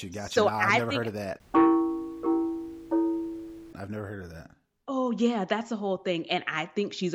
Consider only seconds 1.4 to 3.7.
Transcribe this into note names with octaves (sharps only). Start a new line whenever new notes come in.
C#4 E4 G4 A#4 C#6
C#4 E4 G4 A#4
E4 A4 C#5